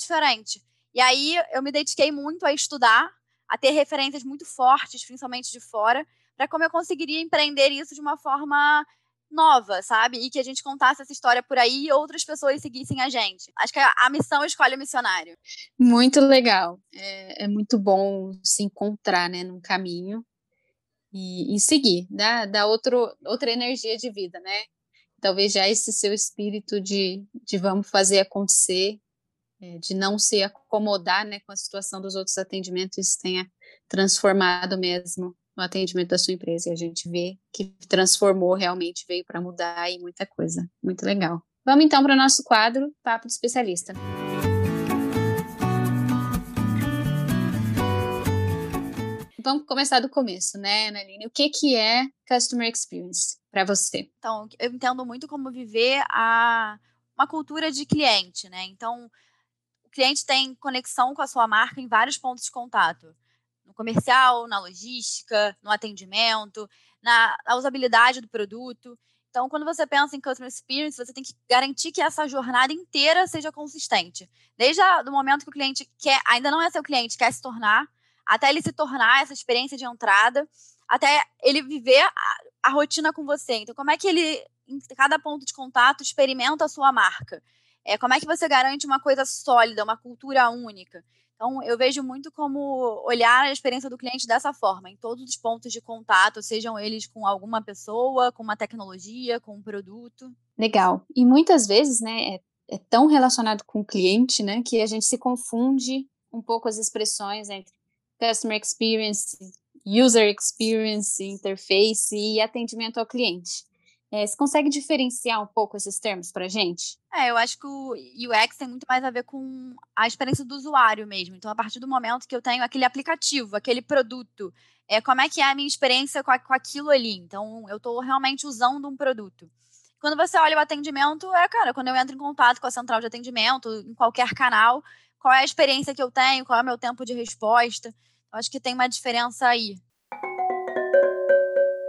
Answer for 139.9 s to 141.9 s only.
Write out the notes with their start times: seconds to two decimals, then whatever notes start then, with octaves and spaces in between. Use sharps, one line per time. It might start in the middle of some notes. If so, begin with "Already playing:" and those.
140.12 G#5
140.23 F#4 G5
140.38 F#5
140.50 F#4 F5
140.68 E5
140.76 F#4 D#5
140.94 C#5
141.03 F#4 D5
141.29 C#5
141.56 C#5